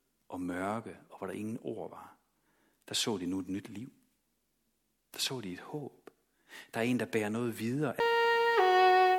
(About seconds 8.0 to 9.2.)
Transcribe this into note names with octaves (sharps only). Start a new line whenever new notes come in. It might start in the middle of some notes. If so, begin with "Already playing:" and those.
Already playing: A#4
F#4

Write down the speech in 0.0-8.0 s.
og mørke, og hvor der ingen ord var, der så de nu et nyt liv. Der så de et håb. Der er en, der bærer noget videre.